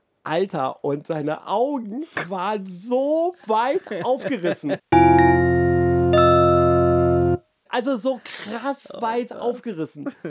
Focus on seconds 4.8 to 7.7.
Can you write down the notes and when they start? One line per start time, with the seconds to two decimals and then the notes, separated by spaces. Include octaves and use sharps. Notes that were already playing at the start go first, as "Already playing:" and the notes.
4.92 F2 C3 E4 F4 G#5
5.19 A#6
6.13 D#5 E6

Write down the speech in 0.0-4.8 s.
Alter, und seine Augen waren so weit aufgerissen.